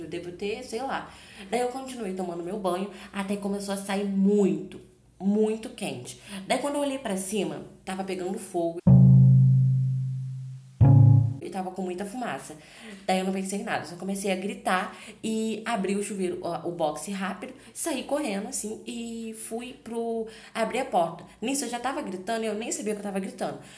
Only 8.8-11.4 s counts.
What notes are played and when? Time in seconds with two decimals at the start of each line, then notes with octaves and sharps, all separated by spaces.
8.87 C3 F#3
10.81 A2 C#3 A#3 C#4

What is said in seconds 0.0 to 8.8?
Eu devo ter, sei lá. Daí eu continuei tomando meu banho até começou a sair muito, muito quente. Daí quando eu olhei para cima, tava pegando fogo